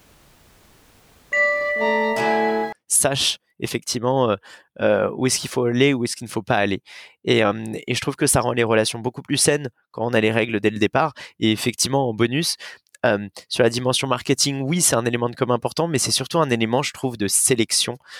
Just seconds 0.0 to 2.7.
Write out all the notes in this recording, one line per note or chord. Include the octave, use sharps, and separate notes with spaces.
D5 B6
A3 D5 A#5
D3 F#3 A3 E4 G#5